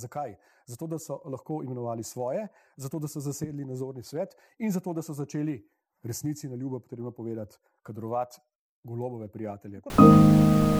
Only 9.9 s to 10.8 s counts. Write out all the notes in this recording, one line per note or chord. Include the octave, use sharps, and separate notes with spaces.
G#2 D#3 A#3 D#6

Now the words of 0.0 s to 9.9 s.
Zakaj? Zato, da so lahko imenovali svoje, zato, da so zasedli nadzorni svet in zato, da so začeli resnici na ljubo, potrebno povedati, kadrovati. Golobove prijatelje.